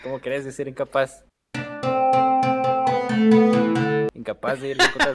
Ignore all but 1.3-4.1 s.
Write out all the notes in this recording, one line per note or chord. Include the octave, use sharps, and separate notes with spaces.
D4
C4
C4
C4
C4
B3
A3
B3
E3
D3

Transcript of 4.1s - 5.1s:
Incapaz de ir en contra.